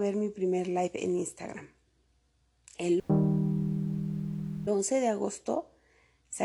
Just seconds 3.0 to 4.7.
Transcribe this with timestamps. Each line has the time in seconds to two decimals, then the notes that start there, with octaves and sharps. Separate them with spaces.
3.09 D#3 G3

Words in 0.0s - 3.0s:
ver mi primer live en Instagram. El